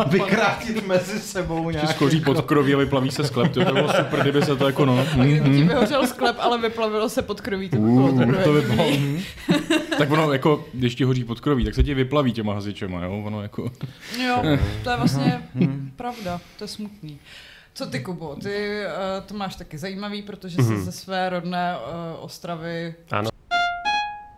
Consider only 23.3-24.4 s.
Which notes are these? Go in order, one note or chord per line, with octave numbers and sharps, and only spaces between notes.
F5
G#5